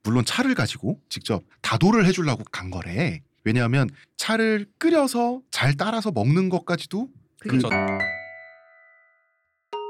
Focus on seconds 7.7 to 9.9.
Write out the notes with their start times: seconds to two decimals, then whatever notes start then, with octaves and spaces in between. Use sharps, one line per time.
7.71 G2 E5 F#5 F#6 C#7
7.88 C7
8.00 B6
9.73 G#4 A#5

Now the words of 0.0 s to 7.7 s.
물론 차를 가지고 직접 다도를 해주려고 간 거래. 왜냐하면 차를 끓여서 잘 따라서 먹는 것까지도 그렇죠.